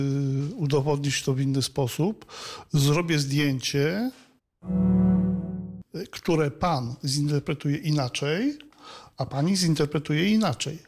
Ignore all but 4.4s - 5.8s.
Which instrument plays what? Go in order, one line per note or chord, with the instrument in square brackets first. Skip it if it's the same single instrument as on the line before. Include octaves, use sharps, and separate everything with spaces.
[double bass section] A1 D2 E3 F#3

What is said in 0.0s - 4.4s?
udowodnić to w inny sposób. Zrobię zdjęcie,